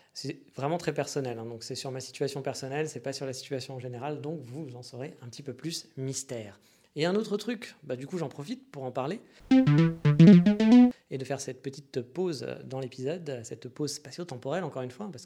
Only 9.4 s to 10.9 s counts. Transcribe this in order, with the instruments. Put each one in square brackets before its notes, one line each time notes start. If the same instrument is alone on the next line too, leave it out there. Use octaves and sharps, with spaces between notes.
[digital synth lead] C4
D3
E3
D3
E3
G#3
F3
G#3
A3
B3